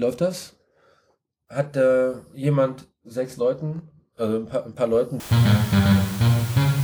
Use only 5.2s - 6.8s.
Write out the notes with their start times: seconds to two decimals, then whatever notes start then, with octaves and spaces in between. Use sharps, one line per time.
5.32 A#2
5.45 G#2
5.73 G2
5.86 G2
6.21 A#2
6.57 C#3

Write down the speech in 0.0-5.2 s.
läuft das? Hat äh, jemand sechs Leuten, also ein paar, ein paar Leuten